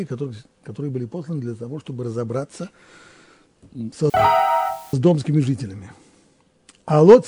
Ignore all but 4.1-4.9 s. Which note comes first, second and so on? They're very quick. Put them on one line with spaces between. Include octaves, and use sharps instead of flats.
F#5 E5 G5 D#6 A#5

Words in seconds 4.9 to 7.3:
сдомскими жителями. А Лот